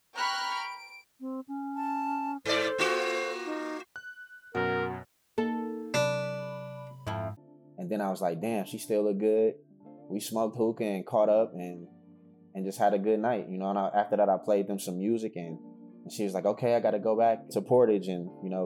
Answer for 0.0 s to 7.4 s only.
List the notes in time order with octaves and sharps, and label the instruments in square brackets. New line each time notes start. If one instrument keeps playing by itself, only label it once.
[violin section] G5 A#5 B5 C#6 F6 F#6
D7
[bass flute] C4
C#4
[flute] A5
[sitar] G#2 D5 [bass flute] A4 [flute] C5
[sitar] A#3 F4 F#4
[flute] D#4
[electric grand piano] F#6
[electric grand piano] F#2 B2 [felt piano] F#4 [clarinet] A#4
[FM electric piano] A#3 D#4 [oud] A4
[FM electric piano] C3 F#3 B5 [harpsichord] D4
[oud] F2 E4 [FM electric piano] G#2